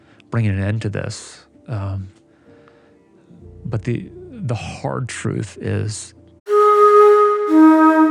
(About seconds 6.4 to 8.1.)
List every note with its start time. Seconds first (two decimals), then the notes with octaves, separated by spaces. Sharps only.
6.48 G#4
7.49 D#4